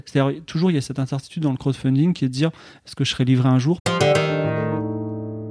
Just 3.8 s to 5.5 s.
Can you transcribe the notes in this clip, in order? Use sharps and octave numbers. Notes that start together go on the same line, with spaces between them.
F3 G3
D3 G4
D#3 D5
D4
A2
A3
D#4